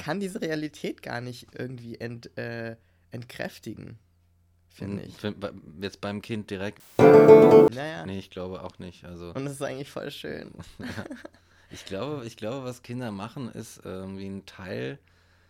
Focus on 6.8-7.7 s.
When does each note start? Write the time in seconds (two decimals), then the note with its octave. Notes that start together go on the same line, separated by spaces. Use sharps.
6.99 E2 D3 F3 G3
7.13 A3
7.28 A3
7.42 B3
7.51 A3